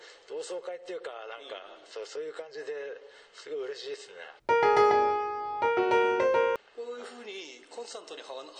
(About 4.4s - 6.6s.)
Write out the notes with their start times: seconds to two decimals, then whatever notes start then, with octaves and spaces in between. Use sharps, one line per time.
4.49 A#4
4.63 G#4
4.77 G#4
4.91 G#4
5.62 A#4
5.77 F#4
5.91 A#4
6.20 C5
6.34 A#4